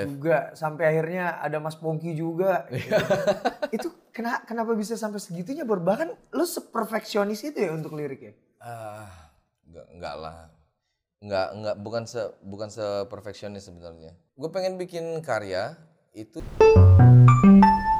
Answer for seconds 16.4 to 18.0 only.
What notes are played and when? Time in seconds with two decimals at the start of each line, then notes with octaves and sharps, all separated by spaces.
16.61 A4
16.76 F#2
16.99 B2
17.28 D6
17.44 G3
17.62 A5